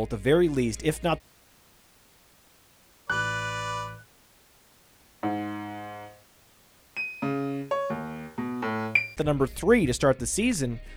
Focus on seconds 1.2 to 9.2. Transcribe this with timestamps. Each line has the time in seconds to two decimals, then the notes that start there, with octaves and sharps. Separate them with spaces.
3.10 A1 B4 D5 F#6
5.23 G#2
6.97 D#7
7.22 C#3
7.71 C#5
7.90 D#2
8.38 B2
8.62 A2
8.95 D7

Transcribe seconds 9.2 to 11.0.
the number three to start the season